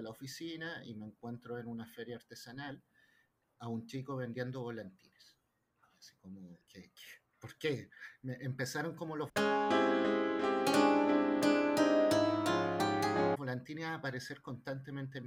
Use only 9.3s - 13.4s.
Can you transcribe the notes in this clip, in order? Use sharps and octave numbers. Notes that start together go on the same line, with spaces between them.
G#3 C#4
C4 E4 G4
G#3
C4 E4 G4
C#4
G#3 D4
C4 E4 G4
G#3 D4
C4 D#4 E4 G4
G#2 E4
F3 G#3 C#4 F4
G#2 G4
G#4
F3 G#3 C#4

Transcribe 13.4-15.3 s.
volantines a aparecer constantemente en